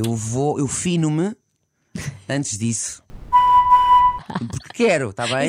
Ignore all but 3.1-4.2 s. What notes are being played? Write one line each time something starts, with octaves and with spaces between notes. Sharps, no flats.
B5
B5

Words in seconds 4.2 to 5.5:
Porque quero, está bem?